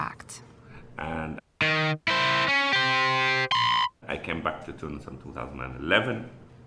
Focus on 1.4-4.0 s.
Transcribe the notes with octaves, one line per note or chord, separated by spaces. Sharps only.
D#3
E4 C5
C#4
G4 C5
B5 C6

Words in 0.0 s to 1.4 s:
Act. And